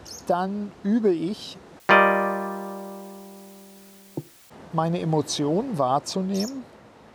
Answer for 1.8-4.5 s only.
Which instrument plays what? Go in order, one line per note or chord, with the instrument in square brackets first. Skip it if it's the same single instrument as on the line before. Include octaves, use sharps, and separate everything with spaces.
[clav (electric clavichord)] G3 F4 A#4 D5 D#5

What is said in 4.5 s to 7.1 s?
meine Emotionen wahrzunehmen